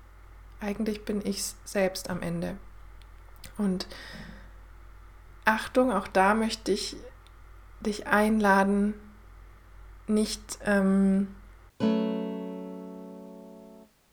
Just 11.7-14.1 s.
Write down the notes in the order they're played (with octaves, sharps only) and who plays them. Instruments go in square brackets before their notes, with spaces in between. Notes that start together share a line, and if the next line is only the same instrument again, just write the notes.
[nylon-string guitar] F#3 A3 C#4 B4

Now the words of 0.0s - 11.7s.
eigentlich bin ich selbst am Ende. Und Achtung, auch da möchte ich dich einladen, nicht ähm,